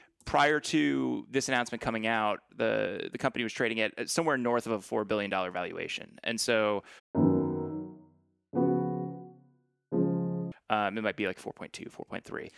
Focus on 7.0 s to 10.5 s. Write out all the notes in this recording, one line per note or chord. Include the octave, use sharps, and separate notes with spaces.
F#2 D#3 F#3 B3
C#3 F3 B3 F#4
C#3 F3 G#3